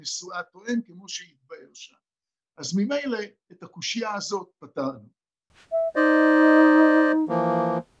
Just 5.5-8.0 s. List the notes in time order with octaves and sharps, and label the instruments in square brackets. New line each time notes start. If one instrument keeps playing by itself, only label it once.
[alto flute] E5
[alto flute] D#4 [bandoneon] C5 D5 D#5
[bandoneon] E3 F3 A#3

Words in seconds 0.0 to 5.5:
נשואה, טוען כמו שהתבאר שם. אז ממילא את הקושייה הזאת פתרנו.